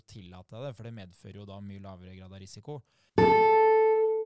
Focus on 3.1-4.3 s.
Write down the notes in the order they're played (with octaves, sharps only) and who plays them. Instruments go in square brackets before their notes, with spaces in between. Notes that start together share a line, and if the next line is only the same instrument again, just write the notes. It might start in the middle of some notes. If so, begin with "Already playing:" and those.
[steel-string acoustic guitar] A4